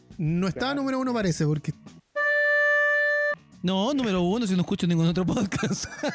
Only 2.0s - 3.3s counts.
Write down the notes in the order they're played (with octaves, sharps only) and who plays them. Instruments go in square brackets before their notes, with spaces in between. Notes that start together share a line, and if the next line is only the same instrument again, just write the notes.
[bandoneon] D5